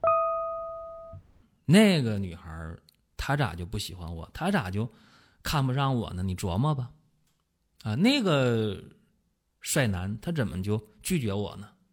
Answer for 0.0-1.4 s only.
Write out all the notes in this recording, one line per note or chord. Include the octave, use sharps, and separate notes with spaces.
E5 D#6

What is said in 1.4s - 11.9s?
那个女孩她咋就不喜欢我？她咋就看不上我呢？你琢磨吧。啊，那个帅男他怎么就拒绝我呢？